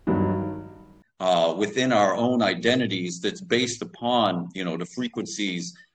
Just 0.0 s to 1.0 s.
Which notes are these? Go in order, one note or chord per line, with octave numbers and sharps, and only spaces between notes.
G2 D#3 F#3